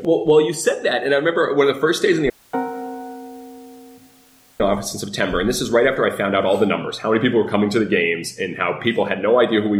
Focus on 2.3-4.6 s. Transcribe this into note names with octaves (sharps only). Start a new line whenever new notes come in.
C4 A#4 F#5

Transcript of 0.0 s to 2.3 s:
Well, well, you said that, and I remember one of the first days in the